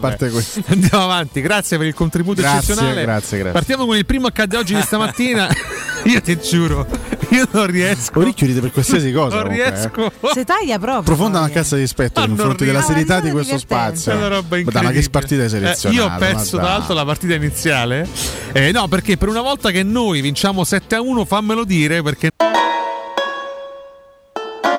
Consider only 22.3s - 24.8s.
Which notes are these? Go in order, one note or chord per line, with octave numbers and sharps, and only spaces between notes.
A3 E4
A#4 B4 C#5 A#5
C#5
A4
C#4 D4 F4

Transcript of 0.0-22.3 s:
parte questo. Andiamo avanti, grazie per il contributo Grazie, eccezionale. grazie, grazie. Partiamo con il primo accade oggi di stamattina. Io ti giuro, io non riesco. Oricchio ride per qualsiasi cosa. Non comunque, eh. riesco. Se taglia proprio. Profonda mancanza di rispetto Ah, nei confronti della serietà di Ah, questo divertente. spazio. È una roba Ma che partita hai Eh, selezionato? io ho perso Ma tra l'altro la partita iniziale. Eh, no, perché per una volta che noi vinciamo 7 a 1, fammelo dire, perché